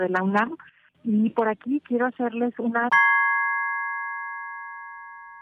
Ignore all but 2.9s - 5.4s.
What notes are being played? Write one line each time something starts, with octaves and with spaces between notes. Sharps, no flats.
A#5 C#6 G#6 C7